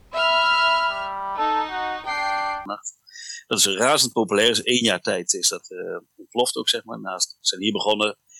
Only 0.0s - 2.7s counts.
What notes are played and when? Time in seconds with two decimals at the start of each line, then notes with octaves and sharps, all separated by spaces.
0.14 E5 B5 F6
0.89 G3
1.38 D#4 A4
1.71 F#4
2.07 D4 G5 C7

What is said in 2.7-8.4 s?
nacht. Dat is razend populair, dus één jaar tijd is dat ontploft ook, zeg maar. Naast, we zijn hier begonnen,